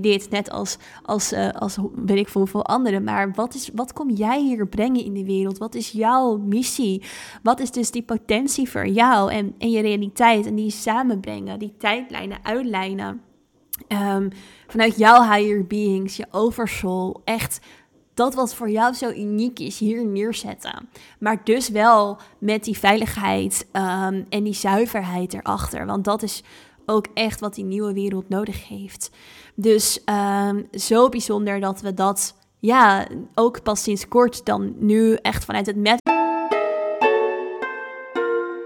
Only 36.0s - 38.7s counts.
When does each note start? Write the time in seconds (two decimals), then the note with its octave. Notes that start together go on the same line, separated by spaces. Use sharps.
36.07 E4 A5
36.51 G#4 D#5 E5
37.01 F#4 A4 C#5 A5
37.62 C5
38.15 F4 A#4